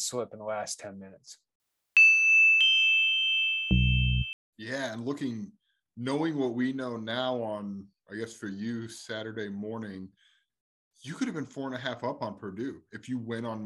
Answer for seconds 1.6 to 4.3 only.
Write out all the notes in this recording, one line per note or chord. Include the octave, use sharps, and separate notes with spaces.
E7
G7
B1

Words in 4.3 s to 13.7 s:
Yeah. And looking, knowing what we know now on, I guess for you, Saturday morning, you could have been four and a half up on Purdue if you win on